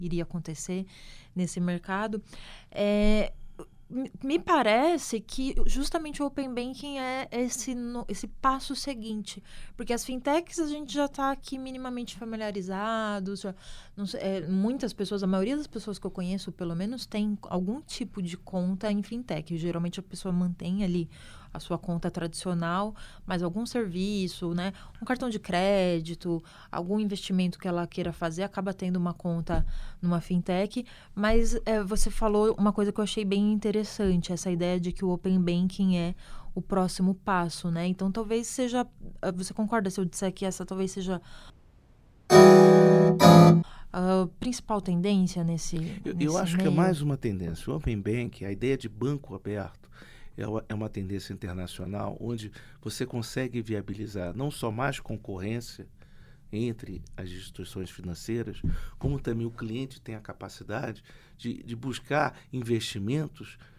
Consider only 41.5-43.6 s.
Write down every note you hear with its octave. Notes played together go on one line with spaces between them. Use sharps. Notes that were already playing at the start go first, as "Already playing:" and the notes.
E3 G3 G#3 F#4
A1 F3 G#3 D4 B5